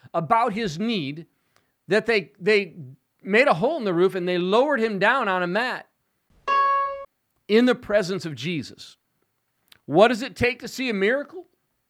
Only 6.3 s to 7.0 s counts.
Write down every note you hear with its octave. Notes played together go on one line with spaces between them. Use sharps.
C#5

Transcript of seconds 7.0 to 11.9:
in the presence of Jesus. What does it take to see a miracle?